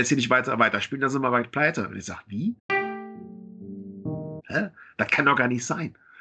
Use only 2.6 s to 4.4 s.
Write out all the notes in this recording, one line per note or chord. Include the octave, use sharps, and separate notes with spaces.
A3 G4
F#3
G2
D#3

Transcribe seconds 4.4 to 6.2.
Hä? Das kann doch gar nicht sein.